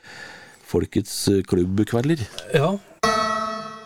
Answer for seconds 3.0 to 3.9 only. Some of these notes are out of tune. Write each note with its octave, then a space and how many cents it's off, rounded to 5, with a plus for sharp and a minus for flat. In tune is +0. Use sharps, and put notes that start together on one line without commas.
A3 +0 E5 -45 C#6 +0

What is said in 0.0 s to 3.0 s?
Folkets eh, klubbkvelder. ja.